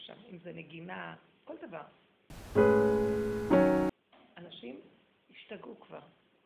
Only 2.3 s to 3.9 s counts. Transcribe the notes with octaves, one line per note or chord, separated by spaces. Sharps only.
A2 G#3 C#4 G#4 B4
D#3 F#3 C#4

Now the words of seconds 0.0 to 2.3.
שם, אם זה נגינה, כל דבר.